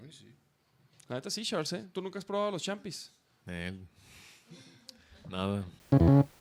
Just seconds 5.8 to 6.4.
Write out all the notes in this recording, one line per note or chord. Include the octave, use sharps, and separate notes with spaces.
C#3
E2
C#3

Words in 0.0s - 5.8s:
Ay, sí. La neta, sí, Charles, ¿eh? ¿Tú nunca has probado los champis? Él. Nada.